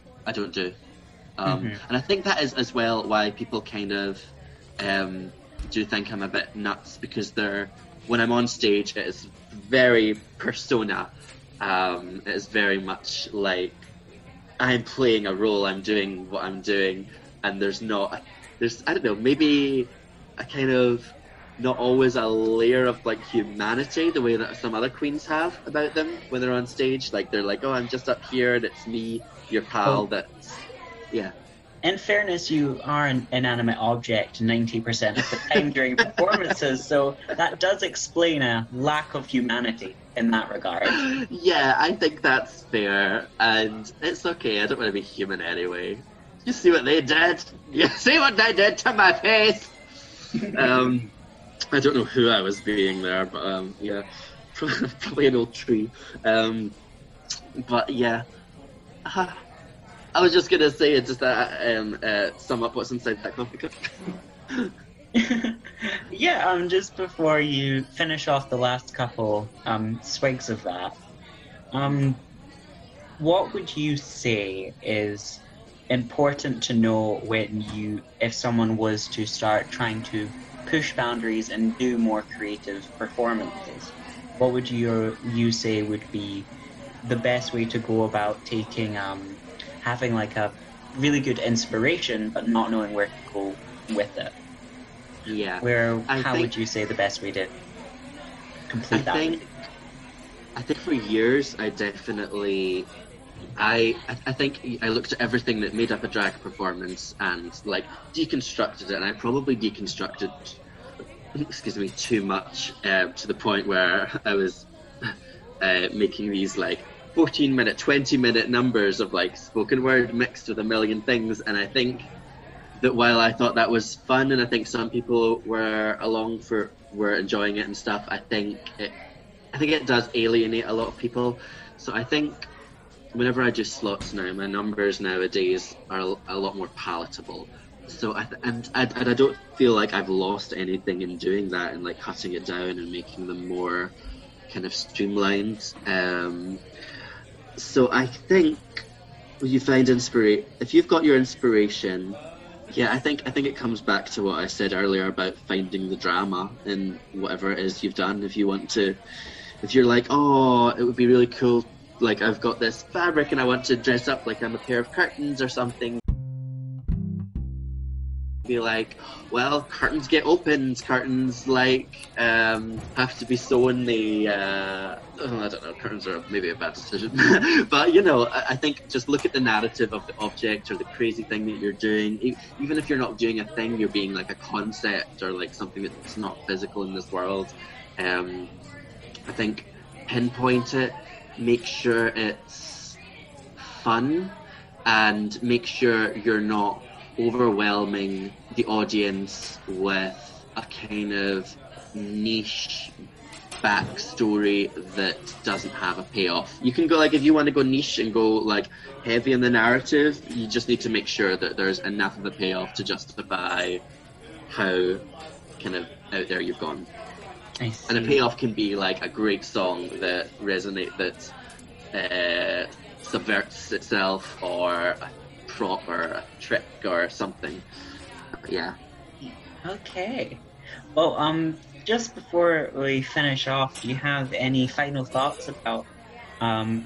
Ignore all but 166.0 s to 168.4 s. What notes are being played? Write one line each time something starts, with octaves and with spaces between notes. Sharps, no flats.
C3
G2 E3
C2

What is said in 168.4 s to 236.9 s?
Be like, well, curtains get opened. Curtains like um, have to be sewn. The uh, I don't know. Curtains are maybe a bad decision, but you know, I, I think just look at the narrative of the object or the crazy thing that you're doing. Even if you're not doing a thing, you're being like a concept or like something that's not physical in this world. Um, I think pinpoint it, make sure it's fun, and make sure you're not overwhelming the audience with a kind of niche backstory that doesn't have a payoff. You can go like if you want to go niche and go like heavy in the narrative, you just need to make sure that there's enough of a payoff to justify how kind of out there you've gone. And a payoff can be like a great song that resonate that uh, subverts itself or a prop or a trick or something. Yeah. Okay. Well, um, just before we finish off, do you have any final thoughts about um,